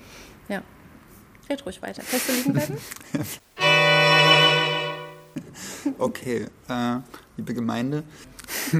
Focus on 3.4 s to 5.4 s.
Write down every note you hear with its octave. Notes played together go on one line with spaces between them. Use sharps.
D#3 F#4 B4 D5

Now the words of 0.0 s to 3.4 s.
Ja. Red ruhig weiter. Kannst du liegen bleiben?